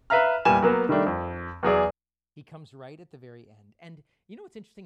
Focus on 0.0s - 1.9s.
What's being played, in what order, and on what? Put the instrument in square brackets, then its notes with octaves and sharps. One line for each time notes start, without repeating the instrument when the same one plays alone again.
[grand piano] B4 E5 F5 A#5 F6
E2 A#2 G3 G#5 E7
F#3 A#3 B3
D#3 G3 A3 D4
F2
E2 F#3 G#4 D5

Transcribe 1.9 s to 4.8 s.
He comes right at the very end. And you know what's interesting?